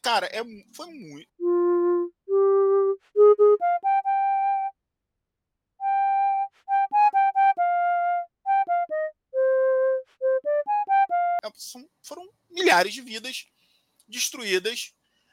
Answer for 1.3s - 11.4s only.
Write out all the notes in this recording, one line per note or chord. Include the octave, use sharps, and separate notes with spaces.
F4
G4
G#4
G#4
F5
G5
G5
G5
G5
G#5
G5
G5
F5
G5
F5
D#5
C5
C5
D5
G#5
G5
F5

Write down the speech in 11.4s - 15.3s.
É, foram milhares de vidas destruídas,